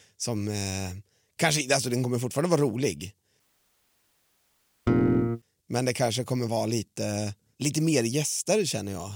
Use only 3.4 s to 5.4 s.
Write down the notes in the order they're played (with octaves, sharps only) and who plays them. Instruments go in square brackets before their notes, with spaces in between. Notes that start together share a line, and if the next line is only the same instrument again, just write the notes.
[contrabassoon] F1 [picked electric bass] A#2